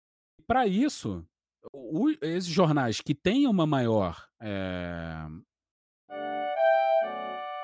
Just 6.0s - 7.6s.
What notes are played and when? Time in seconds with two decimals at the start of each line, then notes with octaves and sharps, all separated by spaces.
6.11 G2 D3 A3 D5 F#5
6.56 E5 G5
7.02 B2 F#3 A3 C#4 D5 F#5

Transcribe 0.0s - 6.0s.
Para isso, o, esses jornais que têm uma maior é,